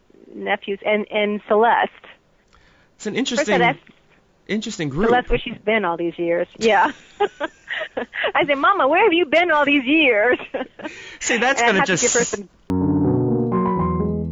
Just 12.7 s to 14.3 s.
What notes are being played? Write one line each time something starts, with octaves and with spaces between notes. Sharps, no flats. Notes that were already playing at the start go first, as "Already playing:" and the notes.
Already playing: F#2
D3
B2
A#3
F#3 C6
B5
E2 C6
G#3